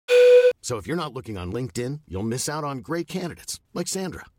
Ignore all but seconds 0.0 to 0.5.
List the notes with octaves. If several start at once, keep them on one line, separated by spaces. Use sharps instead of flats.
B4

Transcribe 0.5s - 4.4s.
So if you're not looking on LinkedIn, you'll miss out on great candidates like Sandra.